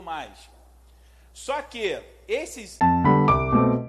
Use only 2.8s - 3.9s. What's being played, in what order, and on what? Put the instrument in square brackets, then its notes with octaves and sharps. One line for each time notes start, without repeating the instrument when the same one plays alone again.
[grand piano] F2 A5
D3 G3 B3 D4 B5
C2 D6
B2 A3 C4